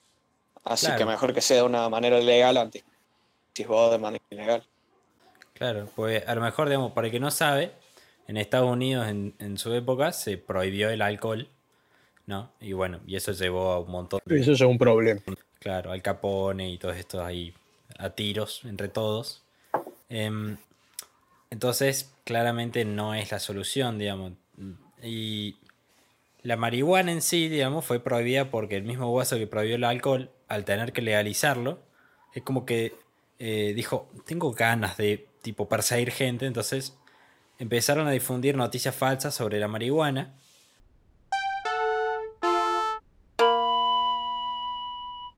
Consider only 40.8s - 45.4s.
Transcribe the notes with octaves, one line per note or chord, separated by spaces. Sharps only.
G5
A4 F#5
F4 A4
A#3 B5